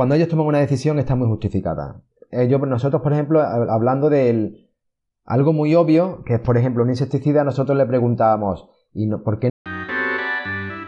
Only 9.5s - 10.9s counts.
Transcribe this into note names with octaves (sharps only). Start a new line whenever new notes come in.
F#2 D#4 G5
B3 C4 F#4 G4 A4 C#5
D5 F#5 G#5 A5 B5
G2 D4
E4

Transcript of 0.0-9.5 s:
Cuando ellos toman una decisión está muy justificada. Ellos, nosotros, por ejemplo, hablando del algo muy obvio, que es, por ejemplo, un insecticida, nosotros le preguntábamos, ¿Y por qué